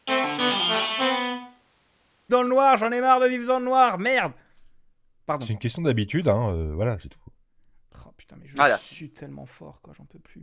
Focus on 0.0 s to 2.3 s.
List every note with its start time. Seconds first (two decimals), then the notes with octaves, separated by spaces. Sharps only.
0.09 A3 C4
0.24 D3
0.38 D3 B3
0.51 G3
0.59 F3
0.69 A3
0.73 G3
0.80 A3
1.00 B3 C4